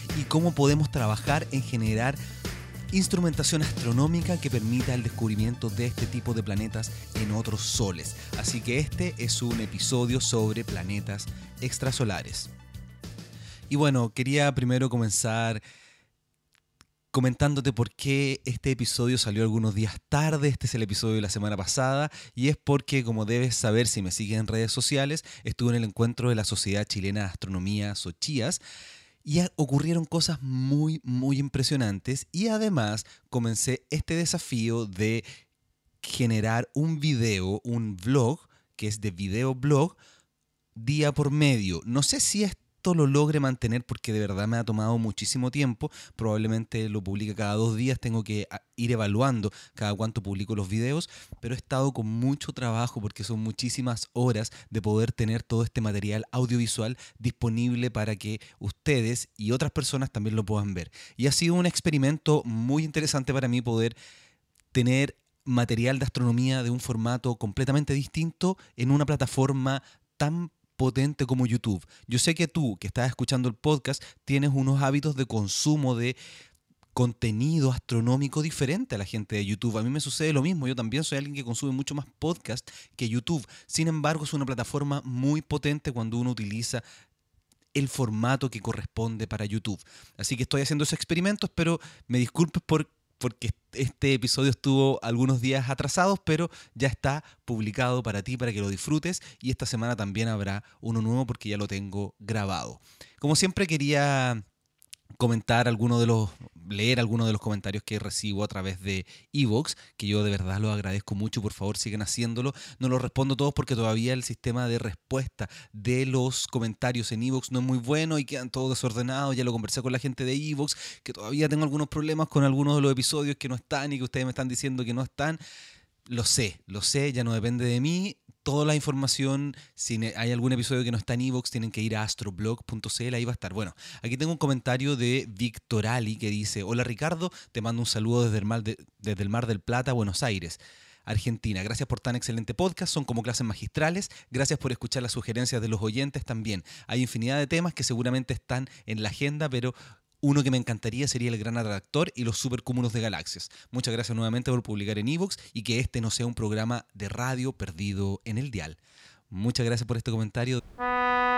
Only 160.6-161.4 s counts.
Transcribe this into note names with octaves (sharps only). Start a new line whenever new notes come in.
B3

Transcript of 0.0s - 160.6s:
y cómo podemos trabajar en generar instrumentación astronómica que permita el descubrimiento de este tipo de planetas en otros soles. Así que este es un episodio sobre planetas extrasolares. Y bueno, quería primero comenzar comentándote por qué este episodio salió algunos días tarde, este es el episodio de la semana pasada, y es porque, como debes saber si me sigues en redes sociales, estuve en el encuentro de la Sociedad Chilena de Astronomía, SOCHIAS, y ocurrieron cosas muy, muy impresionantes y además comencé este desafío de generar un video, un vlog, que es de video blog, día por medio. No sé si es lo logre mantener porque de verdad me ha tomado muchísimo tiempo. Probablemente lo publique cada dos días, tengo que ah, ir evaluando cada cuánto publico los videos, pero he estado con mucho trabajo porque son muchísimas horas de poder tener todo este material audiovisual disponible para que ustedes y otras personas también lo puedan ver. Y ha sido un experimento muy interesante para mí poder tener material de astronomía de un formato completamente distinto en una plataforma tan potente como YouTube. Yo sé que tú, que estás escuchando el podcast, tienes unos hábitos de consumo de contenido astronómico diferente a la gente de YouTube. A mí me sucede lo mismo, yo también soy alguien que consume mucho más podcast que YouTube. Sin embargo, es una plataforma muy potente cuando uno utiliza el formato que corresponde para YouTube. Así que estoy haciendo esos experimentos, pero me disculpes por porque este episodio estuvo algunos días atrasados, pero ya está publicado para ti, para que lo disfrutes. Y esta semana también habrá uno nuevo porque ya lo tengo grabado. Como siempre quería comentar alguno de los, leer algunos de los comentarios que recibo a través de Evox, que yo de verdad lo agradezco mucho, por favor sigan haciéndolo. No los respondo todos porque todavía el sistema de respuesta de los comentarios en Evox no es muy bueno y quedan todos desordenados. Ya lo conversé con la gente de Evox, que todavía tengo algunos problemas con algunos de los episodios que no están y que ustedes me están diciendo que no están. Lo sé, lo sé, ya no depende de mí. Toda la información, si hay algún episodio que no está en Evox, tienen que ir a astroblog.cl, ahí va a estar. Bueno, aquí tengo un comentario de Víctor Ali que dice, hola Ricardo, te mando un saludo desde el Mar, desde el Mar del Plata, Buenos Aires. Argentina. Gracias por tan excelente podcast, son como clases magistrales. Gracias por escuchar las sugerencias de los oyentes también. Hay infinidad de temas que seguramente están en la agenda, pero uno que me encantaría sería el gran atractor y los supercúmulos de galaxias. Muchas gracias nuevamente por publicar en Evox y que este no sea un programa de radio perdido en el dial. Muchas gracias por este comentario.